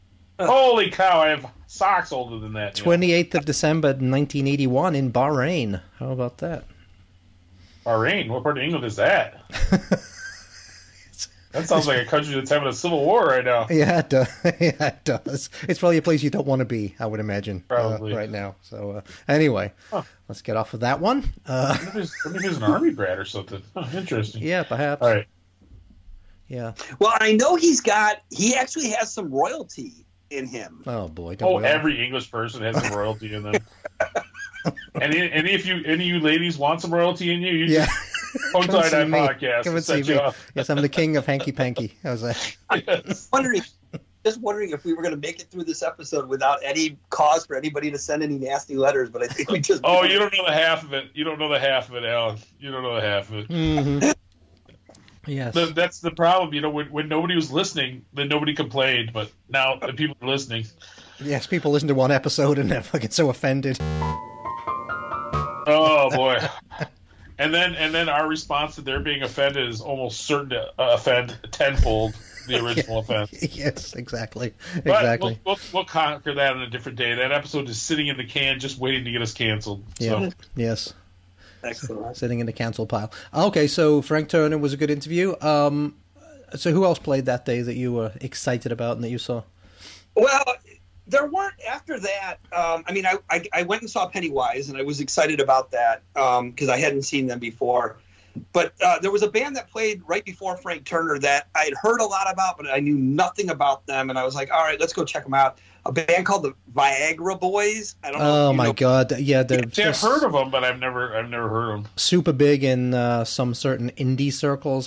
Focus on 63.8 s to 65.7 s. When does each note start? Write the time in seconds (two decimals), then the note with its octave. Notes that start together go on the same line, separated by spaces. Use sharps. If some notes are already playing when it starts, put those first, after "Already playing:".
Already playing: D#2 D#3
64.01 A5 B5
64.45 A#5 C6
64.67 C6 D6
64.89 D#6 F6
65.11 D6 E6
65.33 D2 D3 C#6 D#6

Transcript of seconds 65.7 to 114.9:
Oh boy. And then and then our response to their being offended is almost certain to uh, offend tenfold the original offense. yes, exactly. But Exactly. we'll, we'll, we'll conquer that on a different day. That episode is sitting in the can, just waiting to get us canceled. yeah. So Yes. Excellent. Sitting in the cancel pile. Okay, so Frank Turner was a good interview. Um, so who else played that day that you were excited about and that you saw? Well, there weren't after that. Um, I mean, I, I I went and saw Pennywise, and I was excited about that because I hadn't seen them before. But uh, there was a band that played right before Frank Turner that I had heard a lot about, but I knew nothing about them. And I was like, all right, let's go check them out. A band called the Viagra Boys. I don't know. Oh if my know- god! Yeah, they're, See, they're I've heard of them, but I've never I've never heard of them. super big in uh, some certain indie circles.